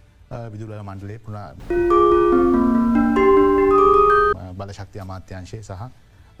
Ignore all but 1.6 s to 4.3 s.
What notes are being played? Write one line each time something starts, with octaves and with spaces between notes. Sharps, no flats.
F4
G#4 D6
F4
C4
A#3
A#3
D4
G4 C6
D4
G4
D#6
G#4 D6
G#4 D#6
G6